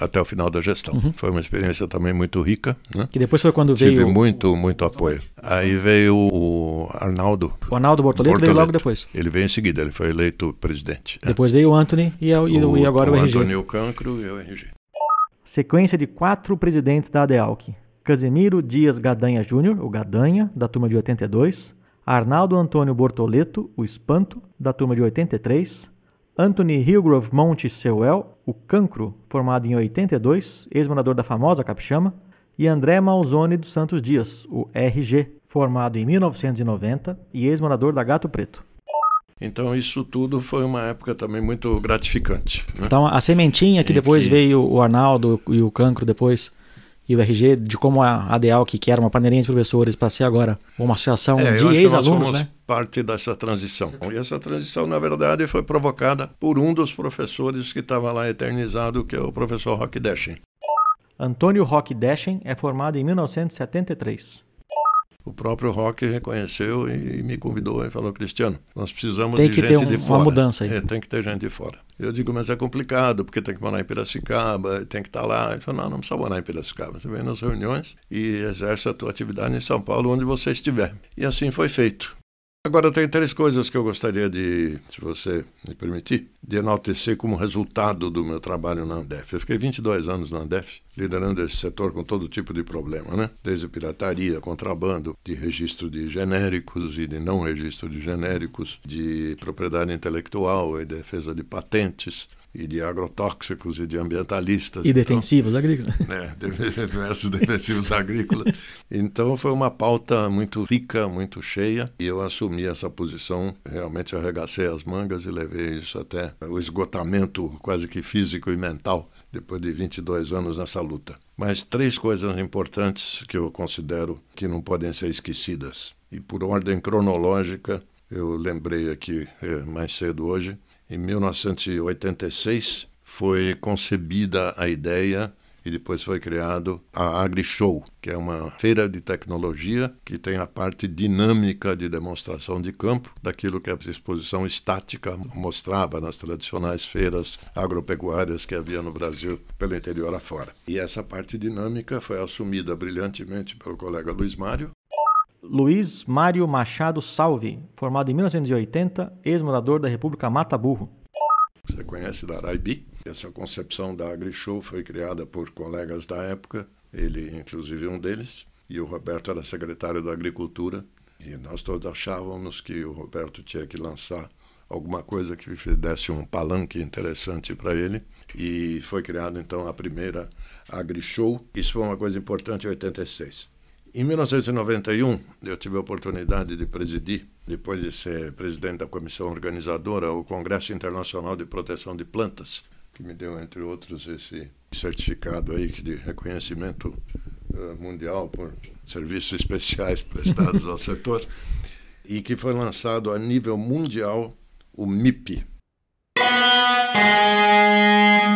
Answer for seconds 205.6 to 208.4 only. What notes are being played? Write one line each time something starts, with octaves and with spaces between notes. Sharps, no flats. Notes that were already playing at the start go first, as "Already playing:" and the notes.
B4 F#5
G#3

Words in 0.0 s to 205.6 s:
Até o final da gestão. Uhum. Foi uma experiência também muito rica, né? Que depois foi quando Tive veio... muito muito, muito apoio. Aí veio o Arnaldo. O Arnaldo Bortoleto, Bortoleto, veio logo depois. Ele veio em seguida, ele foi eleito presidente. Depois veio o Anthony e, o, e agora o, o RG. O Antônio Cancro e o RG. Sequência de quatro presidentes da ADEALC. Casemiro Dias Gadanha Júnior, o Gadanha, da turma de 82. Arnaldo Antônio Bortoleto, o Espanto, da turma de 83. Anthony Hillgrove Monte Sewell, o Cancro, formado em 82, ex-morador da famosa Capixama e André Malzone dos Santos Dias, o RG, formado em 1990 e ex-morador da Gato Preto. Então isso tudo foi uma época também muito gratificante. Né? Então a sementinha que e depois que... veio o Arnaldo e o Cancro depois e o RG, de como a ADEAL, que era uma paneirinha de professores, para ser agora uma associação é, de ex-alunos, né? parte dessa transição. E essa transição, na verdade, foi provocada por um dos professores que estava lá eternizado, que é o professor Rock Deschen. Antônio Roque Deschen é formado em 1973. O próprio Roque reconheceu e me convidou e falou: Cristiano, nós precisamos tem de que gente ter um, de fora. Uma mudança aí. É, tem que ter gente de fora. Eu digo, mas é complicado, porque tem que morar em Piracicaba, tem que estar lá. Ele falou: não, não precisa morar em Piracicaba. Você vem nas reuniões e exerce a tua atividade em São Paulo, onde você estiver. E assim foi feito. Agora, tem três coisas que eu gostaria de, se você me permitir, de enaltecer como resultado do meu trabalho na Andef. Eu fiquei 22 anos na Andef, liderando esse setor com todo tipo de problema, né? Desde pirataria, contrabando, de registro de genéricos e de não registro de genéricos, de propriedade intelectual e defesa de patentes, e de agrotóxicos e de ambientalistas. E defensivos então, agrícolas. É, diversos defensivos agrícolas. Então foi uma pauta muito rica, muito cheia, e eu assumi essa posição, realmente arregacei as mangas e levei isso até o esgotamento quase que físico e mental depois de 22 anos nessa luta. Mas três coisas importantes que eu considero que não podem ser esquecidas. E por ordem cronológica, eu lembrei aqui eh, mais cedo hoje, em 1986 foi concebida a ideia e depois foi criado a AgriShow, que é uma feira de tecnologia que tem a parte dinâmica de demonstração de campo daquilo que a exposição estática mostrava nas tradicionais feiras agropecuárias que havia no Brasil pelo interior afora. E essa parte dinâmica foi assumida brilhantemente pelo colega Luiz Mário, Luiz Mário Machado Salve, formado em 1980, ex-morador da República Mata Burro. Você conhece da Araibi? Essa concepção da AgriShow foi criada por colegas da época, ele inclusive um deles, e o Roberto era secretário da Agricultura, e nós todos achávamos que o Roberto tinha que lançar alguma coisa que desse um palanque interessante para ele, e foi criada então a primeira AgriShow. Isso foi uma coisa importante em 86. Em 1991, eu tive a oportunidade de presidir, depois de ser presidente da comissão organizadora, o Congresso Internacional de Proteção de Plantas, que me deu, entre outros, esse certificado aí de reconhecimento uh, mundial por serviços especiais prestados ao setor, e que foi lançado a nível mundial o MIP,